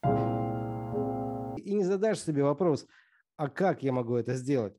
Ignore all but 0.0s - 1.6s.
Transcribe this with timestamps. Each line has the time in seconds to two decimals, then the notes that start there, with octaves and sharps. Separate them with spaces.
0.03 C2 A#2 G#3 C4 F5
0.92 A#2 G#3 C4